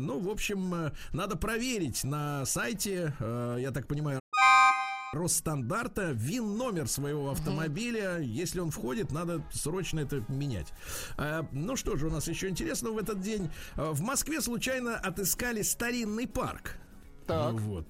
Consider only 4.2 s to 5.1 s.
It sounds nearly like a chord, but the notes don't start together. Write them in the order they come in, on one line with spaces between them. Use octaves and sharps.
D#6 G5 C6